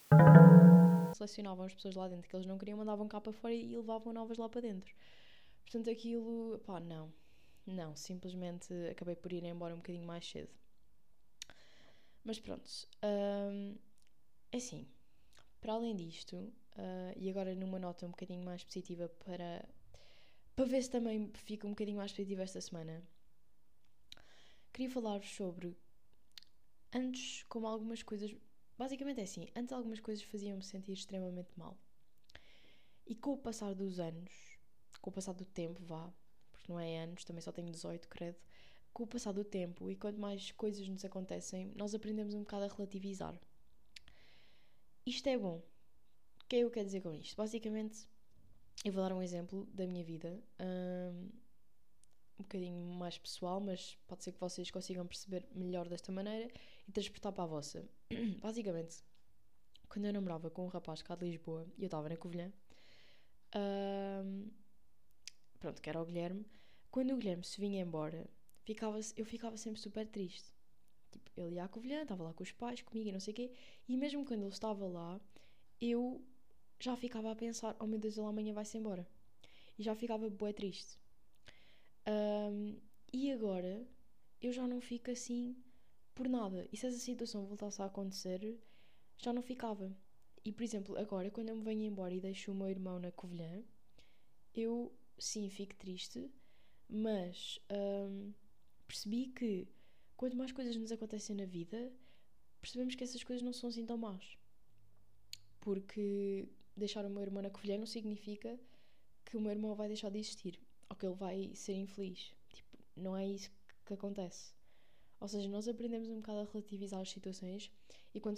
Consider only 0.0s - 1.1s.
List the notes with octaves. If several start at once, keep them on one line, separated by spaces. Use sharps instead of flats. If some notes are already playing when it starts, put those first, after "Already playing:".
D#3
F#3
D#3
F3